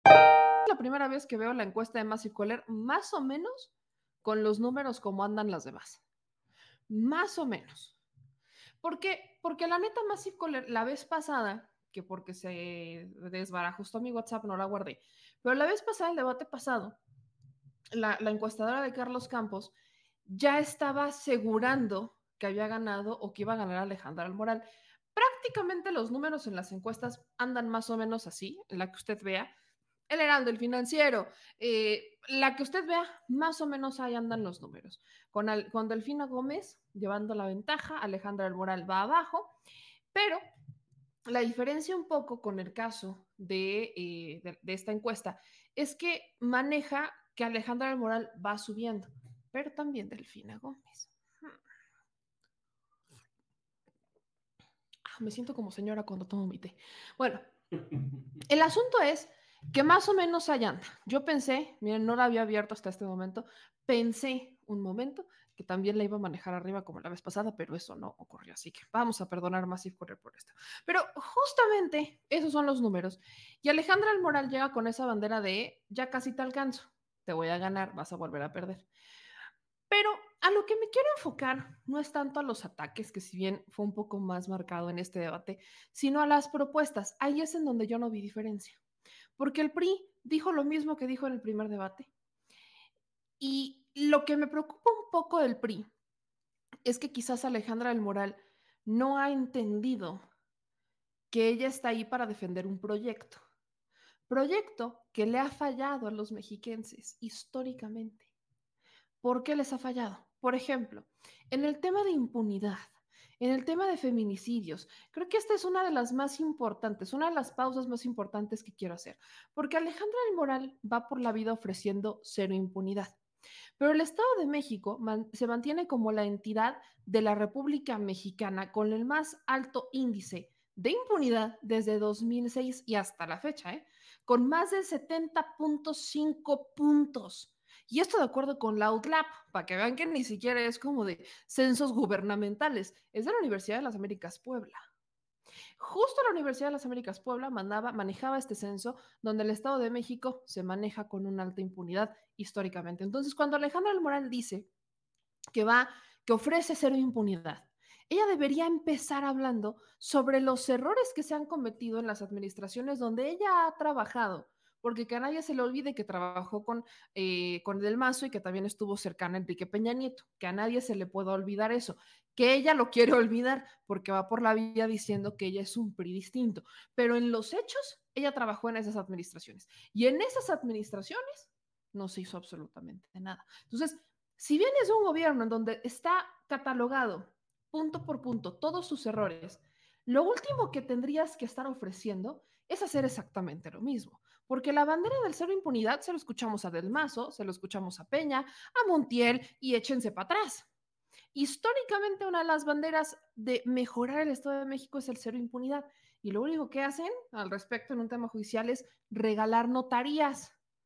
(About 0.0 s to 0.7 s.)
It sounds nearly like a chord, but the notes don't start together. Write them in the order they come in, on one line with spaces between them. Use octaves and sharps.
G5 D#5 A#4